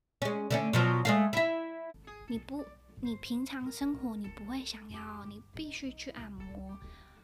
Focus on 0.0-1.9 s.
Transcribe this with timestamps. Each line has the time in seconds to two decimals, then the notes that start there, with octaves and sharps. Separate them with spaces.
0.22 G#3 C#4
0.50 D3 A3 C#4
0.73 B2 F3 F#3
1.05 G#3 A3 F5
1.33 E4 E5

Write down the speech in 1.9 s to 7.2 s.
你不，你平常生活你不会想要，你必须去按摩，